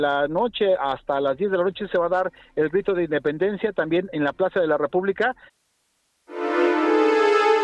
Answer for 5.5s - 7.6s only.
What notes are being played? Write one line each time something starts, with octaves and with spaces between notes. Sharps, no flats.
D4 D#4 F4 A4 B4
G#4 A4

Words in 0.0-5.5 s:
la noche hasta las 10 de la noche se va a dar el grito de independencia también en la Plaza de la República